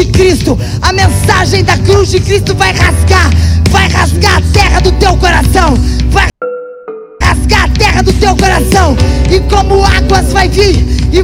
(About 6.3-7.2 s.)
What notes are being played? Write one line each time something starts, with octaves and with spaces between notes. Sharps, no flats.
B4
A4